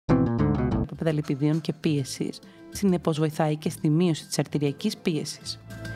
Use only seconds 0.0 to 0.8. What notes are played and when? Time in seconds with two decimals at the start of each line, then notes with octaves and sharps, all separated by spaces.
0.09 G#1 B2 E3 C4
0.26 A#2
0.38 D2 G#2 D3
0.55 C#2 B2
0.71 F#1 B1 A2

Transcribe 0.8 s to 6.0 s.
επίπεδα λιπηδίων και πίεσης, συνεπώς βοηθάει και στη μείωση της αρτηριακής πίεσης.